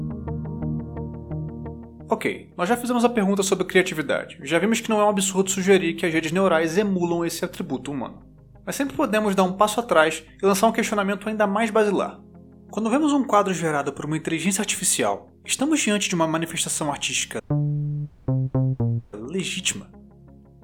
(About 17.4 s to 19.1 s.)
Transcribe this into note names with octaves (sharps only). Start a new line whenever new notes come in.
D3
C3
C3
A#2